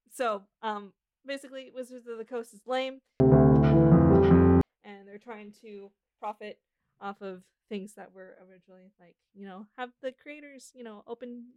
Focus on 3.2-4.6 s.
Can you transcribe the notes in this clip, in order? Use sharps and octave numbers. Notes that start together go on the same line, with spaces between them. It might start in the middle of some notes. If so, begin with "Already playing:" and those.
Already playing: D2 C3
D2
E4
E3
F2
G3
F2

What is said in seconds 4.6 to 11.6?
and they're trying to profit off of things that were originally like, you know, have the creators, you know, open